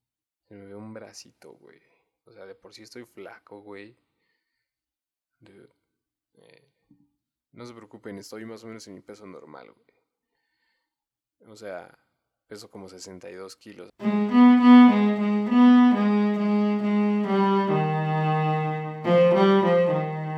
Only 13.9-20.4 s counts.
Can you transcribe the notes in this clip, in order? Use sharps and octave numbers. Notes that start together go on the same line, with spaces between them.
G#3
B3
B3
G#3
G#3
B3
G#3
G#3
G#3
G3
D#3
F3
G3
F3
D#3